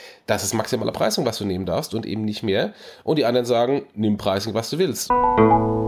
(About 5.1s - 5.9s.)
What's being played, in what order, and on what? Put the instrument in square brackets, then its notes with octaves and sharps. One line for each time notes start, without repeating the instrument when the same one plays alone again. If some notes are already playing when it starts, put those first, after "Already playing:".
Already playing: [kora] B3 [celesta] B5
[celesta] A5
[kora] A2
[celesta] G#5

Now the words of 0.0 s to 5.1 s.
das ist maximale Preisung, was du nehmen darfst und eben nicht mehr. Und die anderen sagen, nimm Pricing, was du willst.